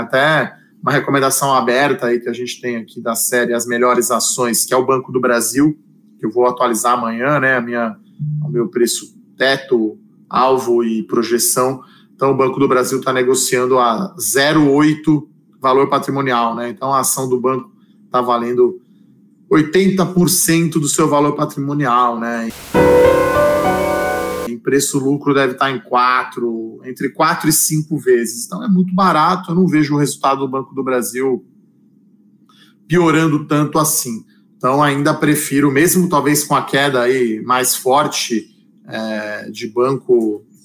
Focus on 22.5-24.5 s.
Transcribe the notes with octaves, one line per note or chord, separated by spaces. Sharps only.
E2 D3 F#3 B4
C5
D5
F#3 F#5